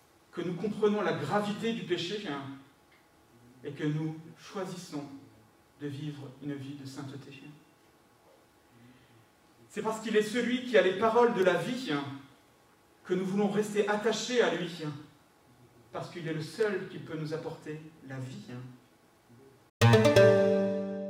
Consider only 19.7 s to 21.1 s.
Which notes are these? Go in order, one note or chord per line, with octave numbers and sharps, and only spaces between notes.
A#2
A3
D4
G3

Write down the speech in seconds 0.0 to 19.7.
que nous comprenons la gravité du péché et que nous choisissons de vivre une vie de sainteté. C'est parce qu'il est celui qui a les paroles de la vie que nous voulons rester attachés à lui, parce qu'il est le seul qui peut nous apporter la vie.